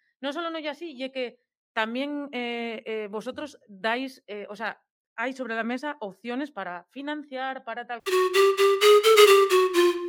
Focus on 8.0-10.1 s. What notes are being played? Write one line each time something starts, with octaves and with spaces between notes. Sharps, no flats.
G4
F#4
G4
G4
G#4
A4
G#4
G4
F#4
F4